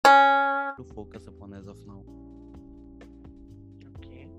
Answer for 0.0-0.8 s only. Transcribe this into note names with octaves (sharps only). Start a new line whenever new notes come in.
C#4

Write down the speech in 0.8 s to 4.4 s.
to focus upon as of now? Okay.